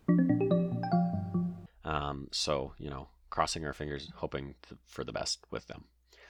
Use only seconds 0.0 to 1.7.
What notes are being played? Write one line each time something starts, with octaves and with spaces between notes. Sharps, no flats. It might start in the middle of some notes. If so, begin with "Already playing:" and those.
F3 D4
C4
A#2 D4
G4
F3 D5
A#2
G5
F3 F5
G2
F3